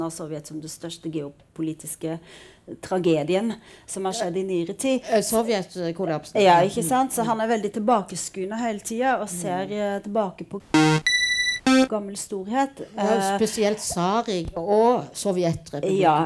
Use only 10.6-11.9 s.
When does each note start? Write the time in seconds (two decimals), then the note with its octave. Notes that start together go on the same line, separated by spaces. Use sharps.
10.74 D#3
11.07 B6
11.67 C4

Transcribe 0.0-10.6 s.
av Sovjet som det største geopolitiske tragedien som har skjedd i nyere tid. Eh, Sovjetkollapsen. Ja, ikke sant? Så han er veldig tilbakeskuende hele tida og ser mm. tilbake på